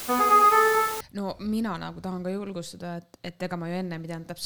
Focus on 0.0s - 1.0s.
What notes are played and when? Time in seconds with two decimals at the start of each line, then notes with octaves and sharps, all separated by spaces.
0.08 B3
0.19 G#4
0.30 G#4
0.40 G#4
0.51 A4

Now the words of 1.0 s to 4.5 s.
no mina nagu tahan ka julgustada, et, et ega ma ju ennem ei teadnud täpselt